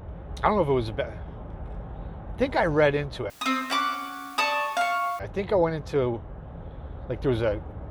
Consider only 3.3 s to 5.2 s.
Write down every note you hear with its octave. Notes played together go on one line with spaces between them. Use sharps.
C4 D#6
C#4 F#5 D6
D5 A5 C#6 D#6
F5 C#6